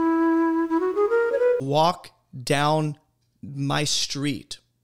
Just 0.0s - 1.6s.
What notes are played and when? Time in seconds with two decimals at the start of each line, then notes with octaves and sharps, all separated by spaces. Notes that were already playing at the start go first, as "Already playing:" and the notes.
Already playing: E4
0.69 E4
0.80 F#4
0.95 G#4
1.09 A#4
1.32 C#5
1.39 B4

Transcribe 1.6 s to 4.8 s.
walk down my street